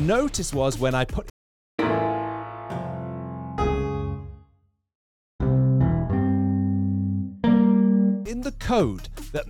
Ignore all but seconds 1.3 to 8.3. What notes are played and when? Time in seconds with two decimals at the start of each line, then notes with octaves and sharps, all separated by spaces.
1.79 A1 A2 E4 F4 A#4 D5 G#5 C6
2.70 C2 F2
3.58 C#2 F#2 C#3 G#4
5.40 C2 C3
5.81 E1 E3
6.10 G2 C4
7.44 G3 A#3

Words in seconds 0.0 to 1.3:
noticed was when I put